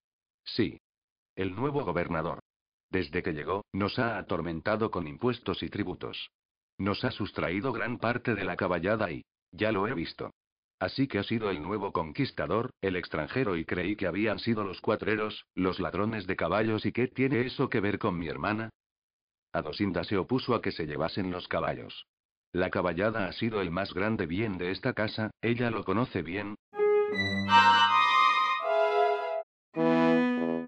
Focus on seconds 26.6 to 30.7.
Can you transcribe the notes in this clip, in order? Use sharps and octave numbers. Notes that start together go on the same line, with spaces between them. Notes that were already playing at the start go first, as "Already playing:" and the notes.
G#4
G2 B6
A#5 C6 D6 E6 F#6 G6
B5 C6 D6 D#6 A#6
G#4 B4 E5 F5
E3 B3
E2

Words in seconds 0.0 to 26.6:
Sí. El nuevo gobernador. Desde que llegó, nos ha atormentado con impuestos y tributos. Nos ha sustraído gran parte de la caballada y... Ya lo he visto. Así que ha sido el nuevo conquistador, el extranjero y creí que habían sido los cuatreros, los ladrones de caballos y qué tiene eso que ver con mi hermana. Adosinda se opuso a que se llevasen los caballos. La caballada ha sido el más grande bien de esta casa, ella lo conoce bien,